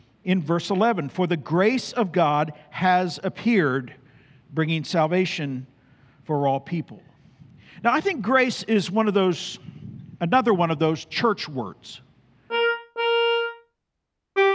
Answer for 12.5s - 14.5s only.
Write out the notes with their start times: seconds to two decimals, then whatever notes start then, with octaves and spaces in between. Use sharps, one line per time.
12.51 A#4
12.97 A#4
14.37 G4